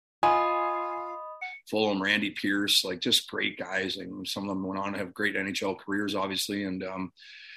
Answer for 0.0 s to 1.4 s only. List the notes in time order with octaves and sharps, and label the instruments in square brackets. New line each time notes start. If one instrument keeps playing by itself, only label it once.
[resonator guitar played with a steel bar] F4 [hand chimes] D#5 B5 D#6 [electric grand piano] G#5